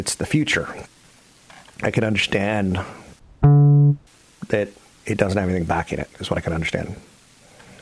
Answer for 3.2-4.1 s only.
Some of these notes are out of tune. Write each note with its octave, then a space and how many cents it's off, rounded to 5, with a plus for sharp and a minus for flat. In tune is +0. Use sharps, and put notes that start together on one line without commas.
D3 -30